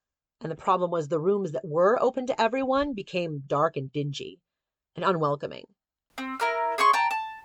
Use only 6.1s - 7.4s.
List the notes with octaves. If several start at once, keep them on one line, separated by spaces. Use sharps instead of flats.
C4
E4 A#4 F6
G#4 C#5 C6 C#6
G5 A5 A#5
A5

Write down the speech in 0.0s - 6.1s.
And the problem was the rooms that were open to everyone became dark and dingy and unwelcoming.